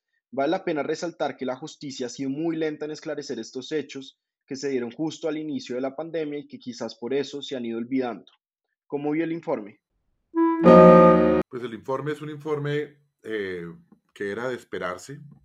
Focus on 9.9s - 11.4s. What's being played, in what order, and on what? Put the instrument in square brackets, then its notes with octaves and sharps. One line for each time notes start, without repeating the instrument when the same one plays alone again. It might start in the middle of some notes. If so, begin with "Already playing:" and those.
[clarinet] E4
[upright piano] D#2 F#3 D#4 [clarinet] F3